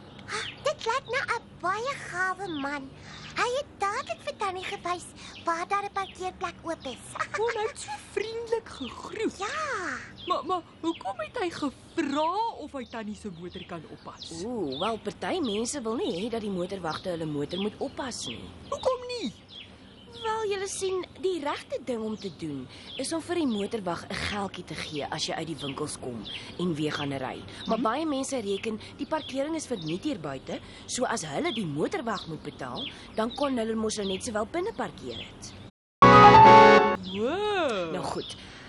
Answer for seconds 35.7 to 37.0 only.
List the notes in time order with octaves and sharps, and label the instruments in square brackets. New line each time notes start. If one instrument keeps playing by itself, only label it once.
[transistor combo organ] B2 F#3 C#4 G#4 B4 [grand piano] C#6
[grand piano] D#6
G#5
A5
[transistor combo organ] G#3 C#4 F#4 A4 C#5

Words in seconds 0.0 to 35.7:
Dit lyk na 'n baie gawe man. Hy het dadelik vir Tannie gewys waar daar 'n parkeerplek oop is. O, hy het so vriendelik gegroet. ja, Maar maar hoekom het hy gevra of hy tannie se motor kan oppas? Ooh, wel party mense wil nie hê dat die motorwagte hulle motor moet oppas nie. Hoekom nie? Wel, julle sien, die regte ding om te doen is om vir die motorwag 'n geldjie te gee as jy uit die winkels kom en weer gaan ry. Maar baie mense reken die parkering is verniet hier buite, so as hulle die motorwag moet betaal, dan kon hulle mos nou net sowel binne parkeer het.